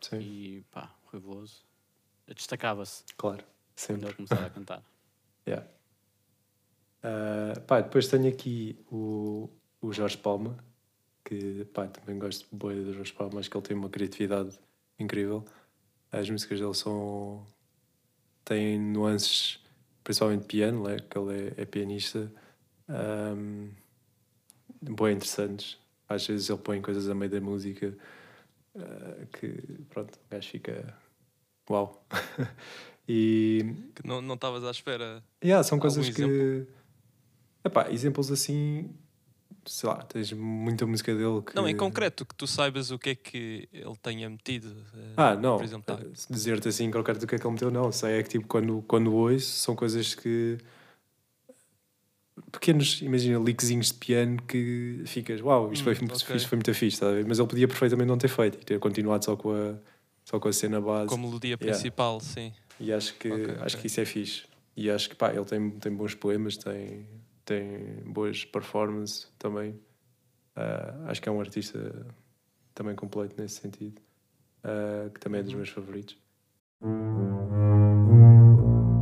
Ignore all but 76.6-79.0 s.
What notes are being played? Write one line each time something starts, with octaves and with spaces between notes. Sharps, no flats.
A2
G2
G#2
A#2
A#1